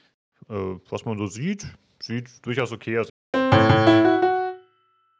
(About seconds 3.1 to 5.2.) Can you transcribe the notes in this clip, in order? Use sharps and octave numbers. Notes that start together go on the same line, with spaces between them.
C4
A2
A2
E4
F#4
F#4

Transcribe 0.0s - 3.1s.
Äh, was man so sieht, sieht durchaus okay aus.